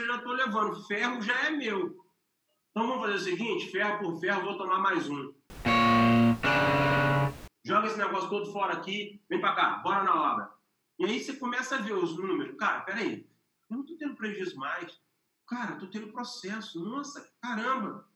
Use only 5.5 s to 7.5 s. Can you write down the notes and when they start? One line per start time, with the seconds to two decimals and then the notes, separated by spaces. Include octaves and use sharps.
5.66 A#2 C#5
6.44 C#3 D4